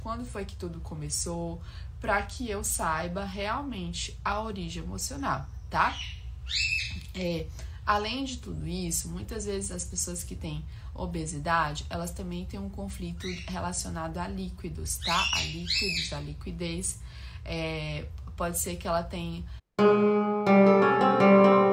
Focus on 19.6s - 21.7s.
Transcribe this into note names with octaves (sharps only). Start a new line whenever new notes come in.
G#3
G3
A4
C#4
C4
G3
C4